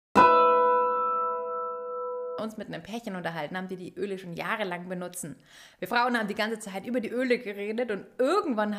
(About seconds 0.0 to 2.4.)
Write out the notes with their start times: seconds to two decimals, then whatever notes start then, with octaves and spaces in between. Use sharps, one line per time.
0.15 B4 E5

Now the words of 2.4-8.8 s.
uns mit einem Pärchen unterhalten haben, die die Öle schon jahrelang benutzen. Wir Frauen haben die ganze Zeit über die Öle geredet und irgendwann